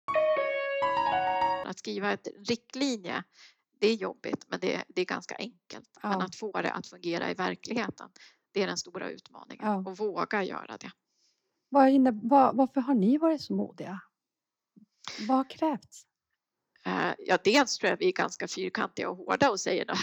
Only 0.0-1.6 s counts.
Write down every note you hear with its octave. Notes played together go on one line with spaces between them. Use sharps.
C#6
D#5
C#5
B5
A#5
G#5
F#5
A#5
A#5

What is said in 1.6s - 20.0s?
Att skriva ett riktlinje det är jobbigt men det, det är ganska enkelt. Men Ja. att få det att fungera i verkligheten det är den stora utmaningen. Ja. Och våga göra det. Vad inne, vad, varför har ni varit så modiga? Vad har krävts? Eh, Ja, dels tror jag vi är ganska fyrkantiga och hårda och säger att det